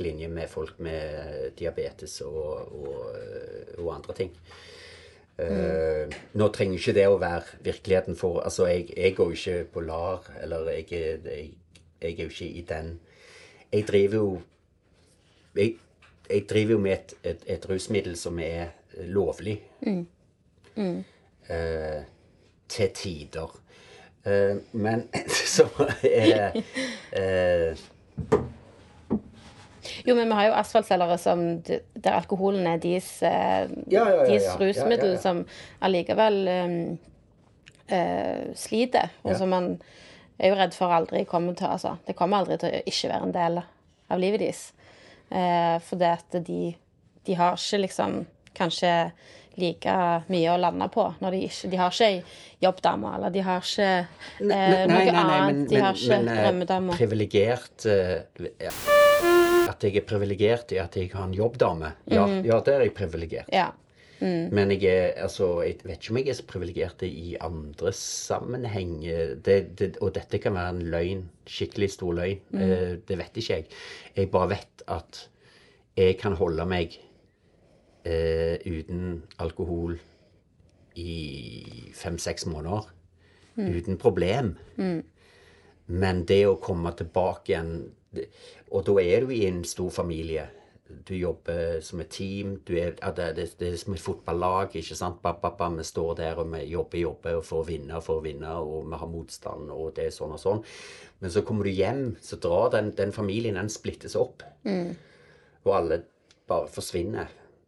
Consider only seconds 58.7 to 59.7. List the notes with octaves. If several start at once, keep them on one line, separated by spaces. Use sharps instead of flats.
D5
F4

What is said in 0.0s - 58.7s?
linje med folk med diabetes og, og, og andre ting. Eh, nå trenger ikke det å være virkeligheten for Altså, jeg, jeg går jo ikke på LAR, eller jeg, jeg, jeg er jo ikke i den Jeg driver jo Jeg, driver jo med et, et, et rusmiddel som er lovlig. Eh, til tider. Eh, men så er eh, Jo, men vi har jo asfaltselgere som der alkoholen er deres, eh, Ja, ja, ja, deres rusmiddel, som allikevel eh, eh, sliter. Og som man er jo redd for aldri kommer til altså, Det kommer aldri til å ikke være en del av livet deres. Eh, fordi at de, de har ikke liksom kanskje like mye å lande på når de ikke De har ikke jobbdame, eller de har ikke eh, noe annet. de har ikke men, eh, drømmedame. eh,